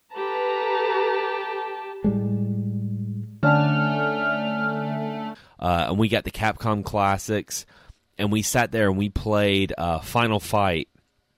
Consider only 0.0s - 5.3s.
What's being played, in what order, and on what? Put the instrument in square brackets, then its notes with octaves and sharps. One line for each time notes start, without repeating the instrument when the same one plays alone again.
[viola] G4 A5 [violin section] A4 B4 A#5
[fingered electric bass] A2 G3 G#3
[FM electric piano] D3 D5 [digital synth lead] A3 [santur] C#4 D4 F#5 [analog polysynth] F6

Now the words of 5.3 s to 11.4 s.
Uh, and we got the Capcom classics and we sat there and we played uh, Final Fight